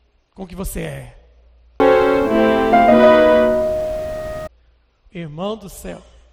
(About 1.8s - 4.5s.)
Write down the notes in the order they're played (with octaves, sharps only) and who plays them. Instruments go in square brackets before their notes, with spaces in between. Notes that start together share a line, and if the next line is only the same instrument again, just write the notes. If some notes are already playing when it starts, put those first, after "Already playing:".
Already playing: [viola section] C#4 F#4 A4 C5 [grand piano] G5
[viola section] A3 C4 E4 G4
[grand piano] F5
[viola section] A#3 D#4 F#4 B4 [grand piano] D#5
[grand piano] D#5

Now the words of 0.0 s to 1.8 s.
com o que você é.